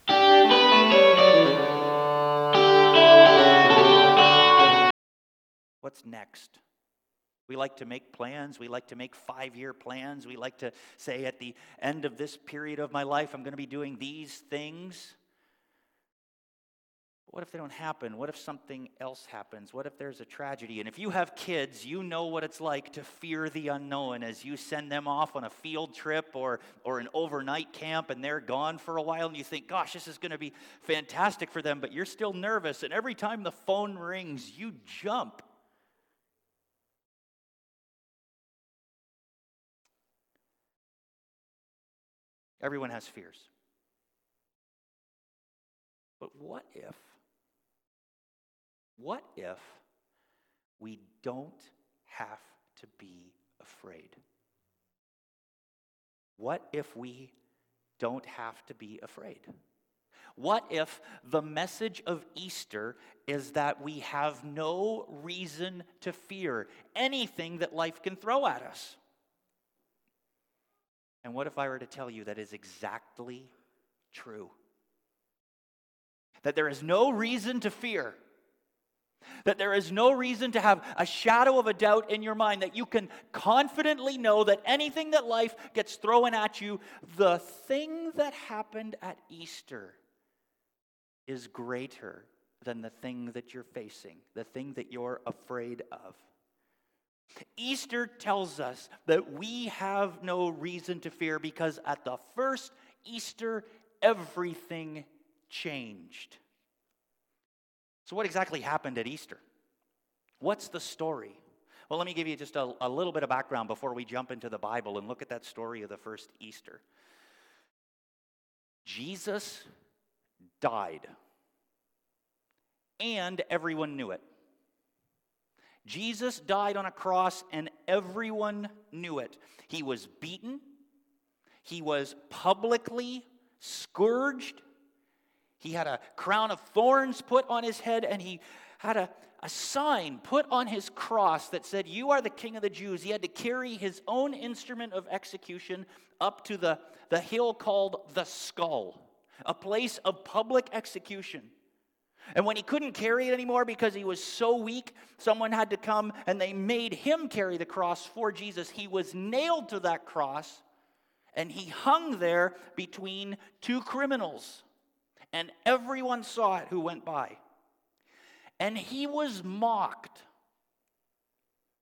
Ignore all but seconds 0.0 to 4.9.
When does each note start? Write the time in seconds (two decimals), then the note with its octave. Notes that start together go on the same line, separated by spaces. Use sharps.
0.10 D4 G4
0.30 D4
0.44 A3
0.50 B3 B4
0.71 A3
0.91 G3 C#5
1.12 F#3
1.19 D5
1.33 E3
1.45 C#3
1.53 D3
2.55 G4
2.96 E4
3.26 G4
3.37 C#3 F#4
3.64 B2
3.70 A4
3.78 C#3 G4
3.91 D3
4.18 D3 F#4
4.59 C#3 F#4
4.67 B2